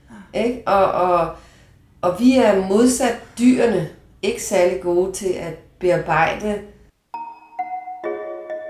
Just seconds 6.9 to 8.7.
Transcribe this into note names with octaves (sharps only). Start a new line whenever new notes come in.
A#5
F#5
F4 G#4 C#5 D#5
D#5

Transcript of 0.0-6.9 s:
Ikke? Og, og, og vi er modsat dyrene ikke særlig gode til at bearbejde